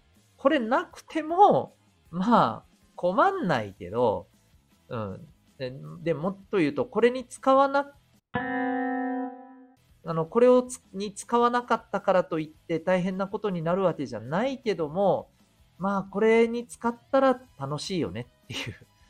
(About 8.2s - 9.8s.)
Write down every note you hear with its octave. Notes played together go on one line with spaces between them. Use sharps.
B3 C4